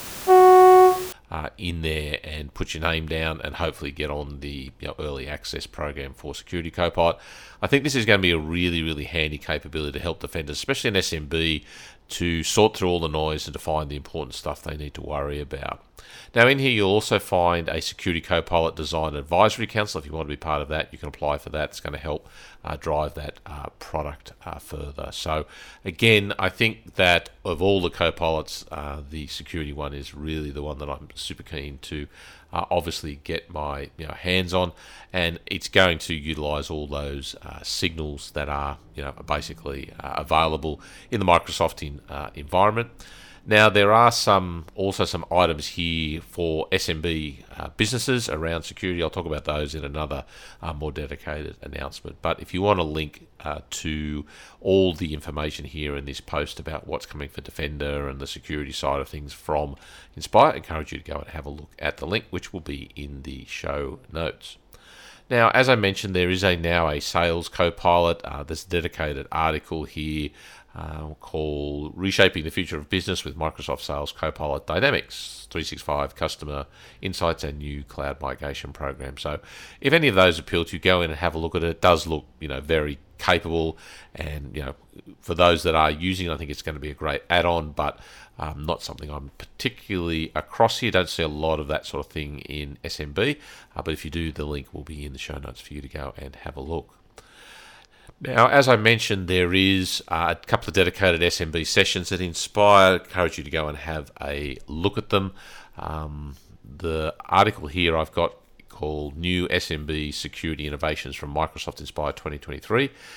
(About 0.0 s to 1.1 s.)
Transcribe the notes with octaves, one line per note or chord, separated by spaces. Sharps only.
F#4